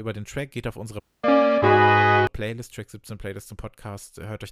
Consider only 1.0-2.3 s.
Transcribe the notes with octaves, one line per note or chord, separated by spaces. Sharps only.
A#3 C#4 D5
G#2 F#4 G#4 B4 D#5 B5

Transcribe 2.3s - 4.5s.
Playlist, Track 17 Playlist zum Podcast, hört euch